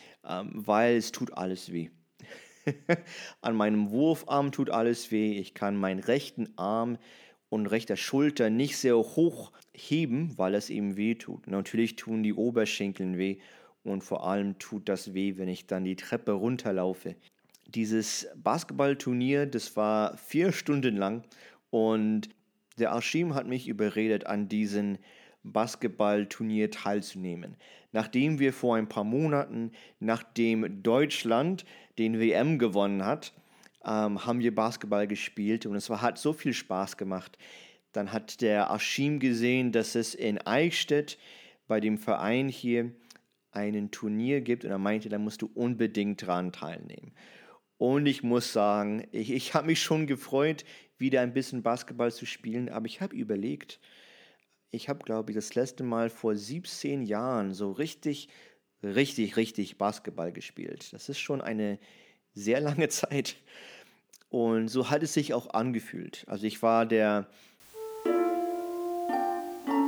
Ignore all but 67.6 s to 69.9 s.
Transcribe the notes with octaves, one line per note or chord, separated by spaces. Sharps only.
A4
E4 F4 D5
D4 G5
C#4 D4 A4 A#5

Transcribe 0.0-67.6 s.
ähm, weil es tut alles weh. An meinem Wurfarm tut alles weh. Ich kann meinen rechten Arm und rechter Schulter nicht sehr hoch heben, weil es eben weh tut. Natürlich tun die Oberschenkeln weh und vor allem tut das weh, wenn ich dann die Treppe runterlaufe. Dieses Basketballturnier, das war vier Stunden lang und der Arschim hat mich überredet, an diesen Basketballturnier teilzunehmen. Nachdem wir vor ein paar Monaten, nachdem Deutschland den WM gewonnen hat, ähm, haben wir Basketball gespielt und es war, hat so viel Spaß gemacht. Dann hat der Aschim gesehen, dass es in Eichstätt bei dem Verein hier einen Turnier gibt und er meinte, da musst du unbedingt dran teilnehmen. Und ich muss sagen, ich, ich habe mich schon gefreut, wieder ein bisschen Basketball zu spielen, aber ich habe überlegt, ich habe, glaube ich, das letzte Mal vor 17 Jahren so richtig, richtig, richtig Basketball gespielt. Das ist schon eine sehr lange Zeit. Und so hat es sich auch angefühlt. Also ich war der,